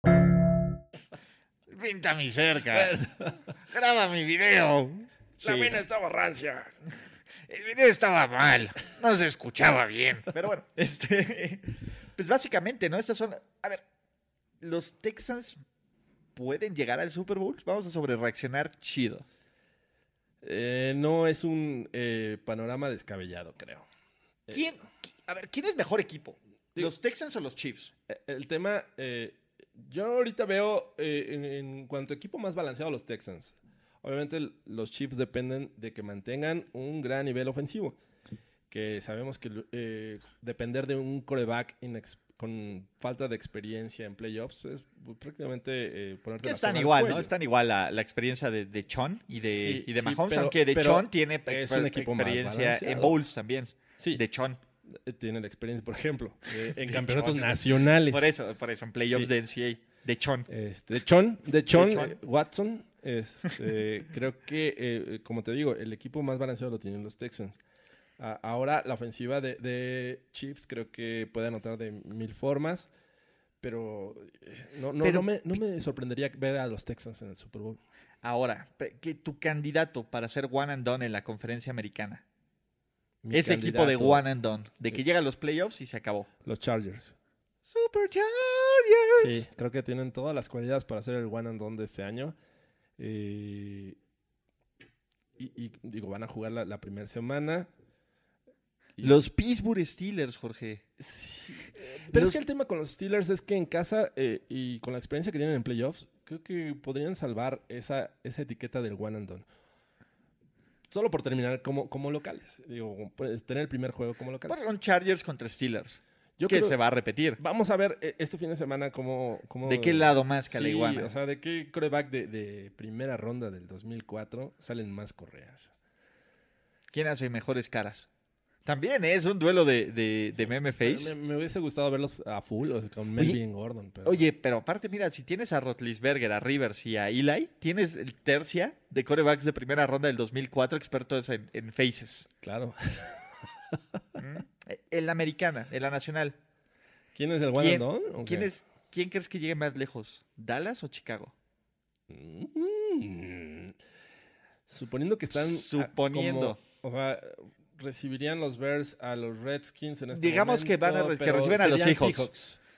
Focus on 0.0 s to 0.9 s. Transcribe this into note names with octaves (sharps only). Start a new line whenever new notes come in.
G1 C2 C#3 F3 E5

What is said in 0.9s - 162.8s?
Vente a mi cerca. Graba mi video. La Sí. vena estaba rancia. El video estaba mal. No se escuchaba bien. Pero bueno, este, pues básicamente, ¿no? Estas son, a ver, los Texans pueden llegar al Super Bowl. Vamos a sobre reaccionar chido. Eh, no es un eh, panorama descabellado, creo. ¿Quién, qui- a ver, ¿quién es mejor equipo? ¿Los Texans o los Chiefs? Eh, El tema, eh, yo ahorita veo eh, en, en cuanto a equipo más balanceado los Texans. Obviamente los Chiefs dependen de que mantengan un gran nivel ofensivo. Que sabemos que depender de un coreback inex- con falta de experiencia en playoffs es prácticamente eh, ponerte Que la están igual, ¿no? Están igual la, la experiencia de, de Chon y de, Sí, y de sí, Mahomes, pero- aunque de Chon tiene es un equipo más experiencia en bowls también. Sí. De Chon. Eh, Tienen la experiencia, por ejemplo, eh, en De campeonatos Chon. nacionales. Por eso, por eso, en playoffs Sí. de NCAA. De Chon. Este, de Chon, de Chon, De Chon. eh, Watson. es, eh, creo que, eh, como te digo, el equipo más balanceado lo tienen los Texans. Ahora, la ofensiva de, de Chiefs creo que puede anotar de mil formas. Pero, eh, no, no, Pero- no, me, no me sorprendería ver a los Texans en el Super Bowl. Ahora, que tu candidato para ser one and done en la conferencia americana. Mi Ese equipo de one and done. De que llega a los playoffs y se acabó. Los Chargers. Super Chargers. Sí, creo que tienen todas las cualidades para ser el one and done de este año. Eh, y, y, digo, van a jugar la, la primera semana. Los Pittsburgh Steelers, Jorge. Pero Los- es que el tema con los Steelers es que en casa eh, y con la experiencia que tienen en playoffs, creo que podrían salvar esa, esa etiqueta del one and done. Solo por terminar como, como locales. Digo, pues, tener el primer juego como locales. Son Chargers contra Steelers. Yo que creo- se va a repetir. Vamos a ver eh, este fin de semana cómo... cómo ¿De qué lado más que la Sí, iguana? o sea, de qué coreback de, de primera ronda del 2004 salen más correas. ¿Quién hace mejores caras? También es un duelo de, de, de meme face. Me, me hubiese gustado verlos a full, o sea, con Oye, Melvin Gordon. Pero... Oye, pero aparte, mira, si tienes a Rotlisberger, a Rivers y a Eli, tienes el tercia de corebacks de primera ronda del 2004 expertos en, en faces. Claro. Eh, En la americana, en la nacional. ¿Quién es el one ¿Quién, and done? ¿O quién es, ¿Quién crees que llegue más lejos? ¿Dallas o Chicago? Mm. Suponiendo que están... Suponiendo. como- o sea, recibirían los Bears a los Redskins en este Digamos momento, que van a que reciben a los Seahawks.